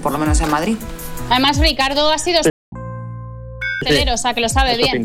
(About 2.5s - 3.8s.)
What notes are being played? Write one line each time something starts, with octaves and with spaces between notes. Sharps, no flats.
A#1 C5
F#6 G6 C#7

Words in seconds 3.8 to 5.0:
hostelero, o sea, que lo sabe Eso bien.